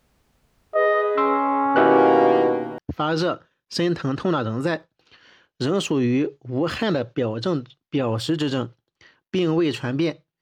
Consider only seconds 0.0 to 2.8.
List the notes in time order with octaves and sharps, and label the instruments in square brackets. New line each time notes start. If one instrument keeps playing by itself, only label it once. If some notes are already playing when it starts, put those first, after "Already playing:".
[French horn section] G#4 B4 [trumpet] D#5
[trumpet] C#4 [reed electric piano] C6 E6
[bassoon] B2 [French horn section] D#3 A#3 [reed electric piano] E4 G4 F#6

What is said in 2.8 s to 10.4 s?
发热，身疼痛呢仍在，仍属于无汗的表症表实之症，并未传变，